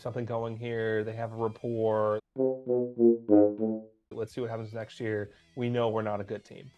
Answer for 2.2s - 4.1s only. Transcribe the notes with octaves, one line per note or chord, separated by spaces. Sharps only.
C3
B2
A#2
G#2
A2